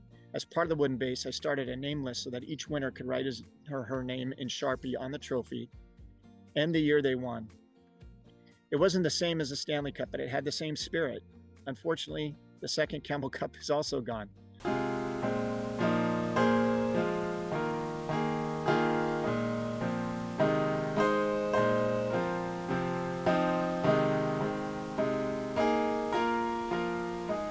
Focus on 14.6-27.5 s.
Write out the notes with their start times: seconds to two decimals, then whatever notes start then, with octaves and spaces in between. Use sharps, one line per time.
14.65 C3 G#3 F4 G#4
15.22 A#2 G#3 C4
15.79 A#2 F3 A#3 D#4
16.36 A#2 A#3 G#4 C5
16.94 F3 G#3 F4
17.51 D#3 A#3 F4 A#4
18.09 D#3 A#3 G#4
18.66 D#3 A#3 F4 G#4
19.24 A#2 G#3 D#4
19.81 A#2 F3 C4
20.38 C3 D#3 G#3 D#4
20.96 G#3 D#4 C5
21.53 A#2 G#3 D#4 C5
22.10 F3 C4 F4 A#4
22.68 C3 F3 C4
23.26 F3 C4 D#4
23.83 C3 D#3 G#3 D#4
24.41 D#3 G#3 C4
24.98 C3 G#3 D#4
25.56 A#3 D#4 G#4
26.13 A#3 F4 A#4
26.71 F3 A#3 F4 A#4
27.28 G#3 D#4 G#4